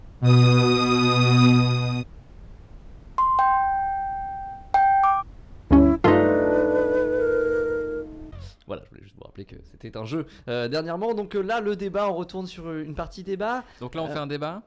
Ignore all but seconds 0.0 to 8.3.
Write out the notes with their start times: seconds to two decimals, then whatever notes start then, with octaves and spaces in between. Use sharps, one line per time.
0.21 B2 D#6
3.18 C6
3.39 G5
4.74 G5
5.04 D6
5.71 D2 G2 C#4 E4
6.04 G2 A3 D4 D#4 F4 B4
7.18 A#4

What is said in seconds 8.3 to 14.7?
Voilà. Je voulais juste vous rappeler que c'était un jeu euh, dernièrement. Donc euh, là, le débat, on retourne sur euh, une partie débat. Donc là, on Euh, fait un débat.